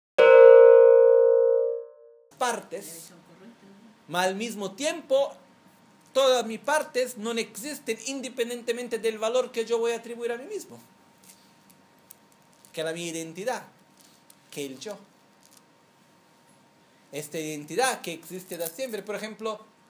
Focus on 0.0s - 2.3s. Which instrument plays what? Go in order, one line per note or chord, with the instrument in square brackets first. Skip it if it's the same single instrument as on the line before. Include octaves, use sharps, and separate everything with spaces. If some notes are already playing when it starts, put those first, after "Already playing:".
[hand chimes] A#4 C5 D5